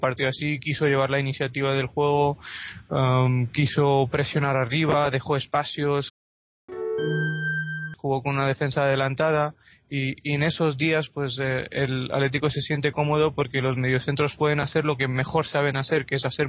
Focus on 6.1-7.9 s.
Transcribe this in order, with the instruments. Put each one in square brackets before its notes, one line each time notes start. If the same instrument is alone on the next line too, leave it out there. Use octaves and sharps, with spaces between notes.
[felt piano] F#4 A4
[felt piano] D#3 [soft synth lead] G6